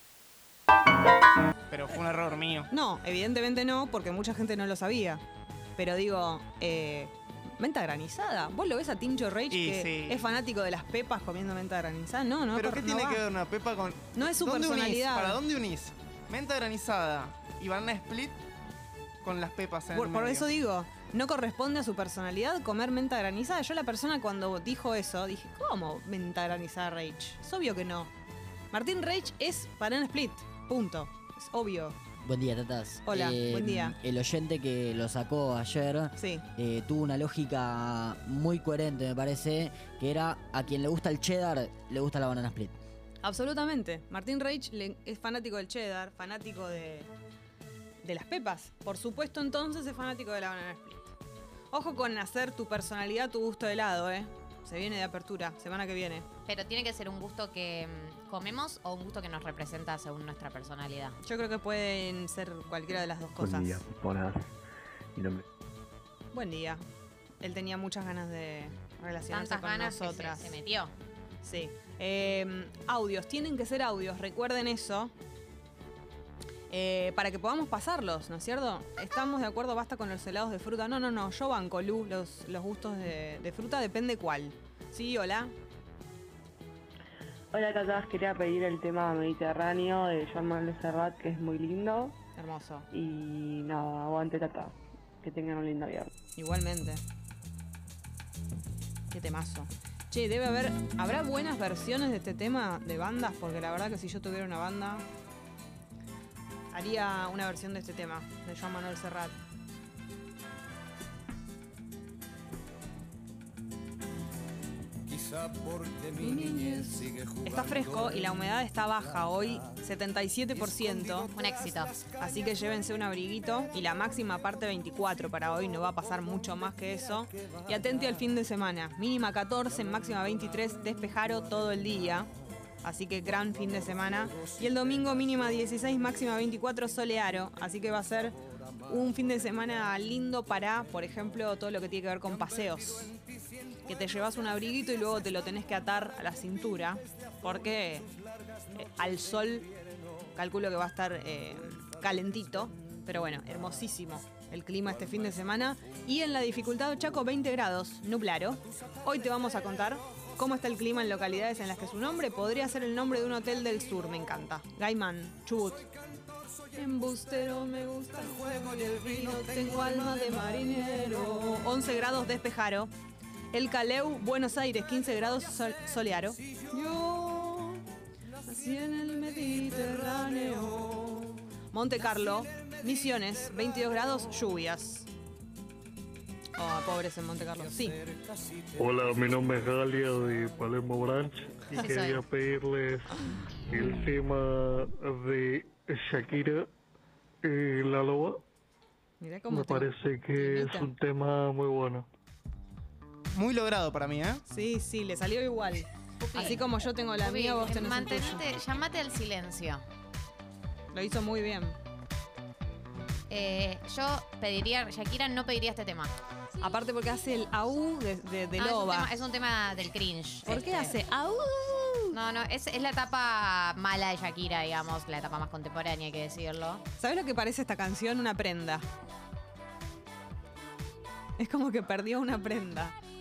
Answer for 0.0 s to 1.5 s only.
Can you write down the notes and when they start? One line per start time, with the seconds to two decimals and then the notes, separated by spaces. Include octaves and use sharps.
0.69 G5 A5 B5 D6 G6 E7
0.86 F1 F#2 C#6 F#6 C#7 F#7
1.05 A#4 C5 F5 B5 A#6
1.22 B5 C6 D6 F#6 G#6 A#6
1.36 F#2 D#3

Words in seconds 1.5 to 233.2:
Pero fue un error mío. No, evidentemente no, porque mucha gente no lo sabía. Pero digo, eh, menta granizada. ¿Vos lo ves a Tincho Rage Y que sí. es fanático de las pepas comiendo menta granizada? No, no. ¿Pero por- qué no tiene va. que ver una pepa con.? No es su ¿Dónde unís? personalidad. ¿Para dónde unís? Menta granizada y banana split con las pepas en Por, el por medio. eso digo, no corresponde a su personalidad comer menta granizada. Yo la persona cuando dijo eso, dije, ¿cómo menta granizada Rage? Es obvio que no. Martín Rage es banana split. Punto. Es obvio. Buen día, tatas. Hola, Eh, buen día. El oyente que lo sacó ayer Sí. eh, tuvo una lógica muy coherente, me parece, que era a quien le gusta el cheddar, le gusta la banana split. Absolutamente. Martín Reich es fanático del cheddar, fanático de, de las pepas. Por supuesto, entonces es fanático de la banana split. Ojo con hacer tu personalidad tu gusto de helado, ¿eh? Se viene de apertura, semana que viene. Pero tiene que ser un gusto que mm, comemos o un gusto que nos representa según nuestra personalidad. Yo creo que pueden ser cualquiera de las dos Buen cosas. día, piponas. Mi nombre Buen día. Él tenía muchas ganas de relacionarse Tantas con ganas que se- nosotras. se metió. Sí. Eh, audios, tienen que ser audios, recuerden eso. Eh, para que podamos pasarlos, ¿no es cierto? ¿Estamos de acuerdo? Basta con los helados de fruta. No, no, no. Yo banco, Lu. Los, los gustos de, de fruta depende cuál. Sí, hola. Hola, tatas. Quería pedir el tema Mediterráneo de Joan Manuel Serrat, que es muy lindo. Hermoso. Y nada, aguante, tata. Que tengan un lindo viernes. Igualmente. Qué temazo. Che, debe haber. ¿Habrá buenas versiones de este tema de bandas? Porque la verdad que si yo tuviera una banda. Haría una versión de este tema, de Joan Manuel Serrat. Quizá porque mi niñez sigue jugando. Está fresco y la humedad está baja hoy, 77%. Un éxito. Así que llévense un abriguito y la máxima parte 24 para hoy, no va a pasar mucho más que eso. Y atente al fin de semana, mínima 14, máxima 23, despejaro todo el día. Así que gran fin de semana. Y el domingo mínima 16, máxima 24, solearo. Así que va a ser un fin de semana lindo para, por ejemplo, todo lo que tiene que ver con paseos. Que te llevas un abriguito y luego te lo tenés que atar a la cintura. Porque eh, al sol calculo que va a estar eh, calentito. Pero bueno, hermosísimo el clima este fin de semana. Y en la dificultad Chaco 20 grados, nublaro. Hoy te vamos a contar cómo está el clima en localidades en las que su nombre podría ser el nombre de un hotel del sur. Me encanta. Gaiman, Chubut. Embustero, me gusta el juego y el vino. Tengo alma de marinero. 11 grados despejaro. El Caleu, Buenos Aires, 15 grados sol- solearo. Yo nací en el Mediterráneo. Monte Carlo, Misiones, 22 grados, lluvias. Oh, pobres en Monte Carlo. Sí. Hola, mi nombre es Galia de Palermo Branch y Sí, quería soy. pedirles el tema de Shakira, eh, La Loba. Mirá cómo Me te parece que imita. es un tema muy bueno. Muy logrado para mí, ¿eh? Sí, sí, le salió igual. Así como yo tengo la Pupi, mía, vos tenés el mantenete, llamate al silencio. Lo hizo muy bien. Eh, yo pediría, Shakira no pediría este tema. Aparte porque hace el AU de, de, de No, es un loba. tema- Es un, tema, del cringe. ¿Por qué este. hace AU? No, no, es, es la etapa mala de Shakira, digamos, la etapa más contemporánea, hay que decirlo. ¿Sabes lo que parece esta canción? Una prenda. Es como que perdió una prenda.